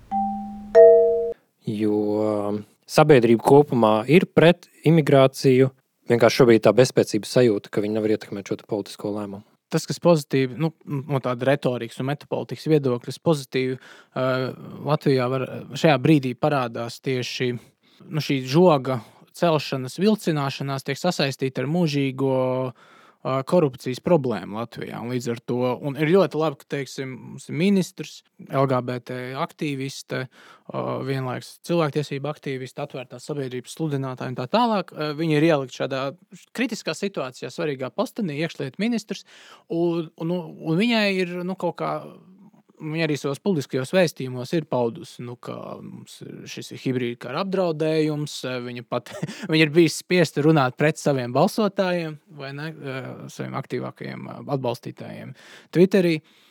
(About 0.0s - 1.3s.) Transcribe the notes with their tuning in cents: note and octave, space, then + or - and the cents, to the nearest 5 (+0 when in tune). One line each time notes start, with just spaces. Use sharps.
G#3 +0 G5 +0
A#4 +0 E5 +0